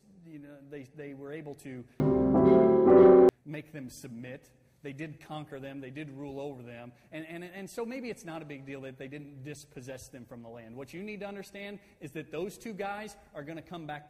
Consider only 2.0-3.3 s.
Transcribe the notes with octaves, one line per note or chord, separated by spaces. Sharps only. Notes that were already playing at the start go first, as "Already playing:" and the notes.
Already playing: D2 C3 G3 C4
F#3 A3 E4 G4 C5
F#3 C4 G4 B4 D5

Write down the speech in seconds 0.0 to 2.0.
you know, they, they were able to